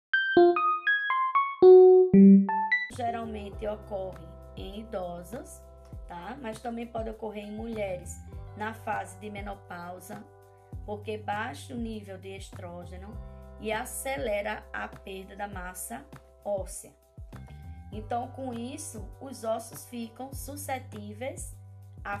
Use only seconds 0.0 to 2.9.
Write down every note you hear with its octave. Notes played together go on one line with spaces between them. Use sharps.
G6
F4
D#6
G#6
C6
C#6
F#4
G3
A5
B6